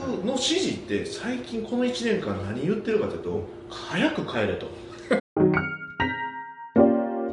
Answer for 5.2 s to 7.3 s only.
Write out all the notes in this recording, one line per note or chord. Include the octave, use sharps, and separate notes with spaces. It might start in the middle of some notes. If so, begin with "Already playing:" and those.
D#3 F#3
F6 C#7
A#5 G6 A#6 B6 F7
A#3 C#4 F4 G4 D5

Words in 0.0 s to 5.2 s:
の指示って最近この1年間何言ってるかというと早く帰れと。